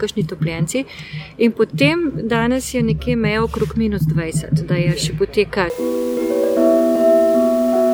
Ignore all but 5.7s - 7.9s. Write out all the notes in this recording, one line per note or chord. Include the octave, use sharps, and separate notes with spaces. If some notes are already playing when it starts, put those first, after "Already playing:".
Already playing: B4
B3 E4 G4
A#3 E4 G4 B4
C#5
D5
B3 E4 G4 E5
A#3 E4 G4 E5
B3 F#4
E5
B3 F#4 F#5